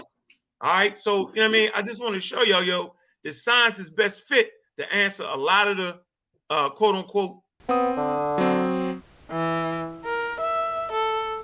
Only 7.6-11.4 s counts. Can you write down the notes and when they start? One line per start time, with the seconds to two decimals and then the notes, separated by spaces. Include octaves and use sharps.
7.69 B3 C4 D#6
7.97 D3
8.38 F#3 C4
9.31 E3
10.04 A#4
10.41 E5
10.91 A4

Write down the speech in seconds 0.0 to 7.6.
All right, so you know what I mean. I just want to show y'all, yo, the science is best fit to answer a lot of the uh, quote unquote.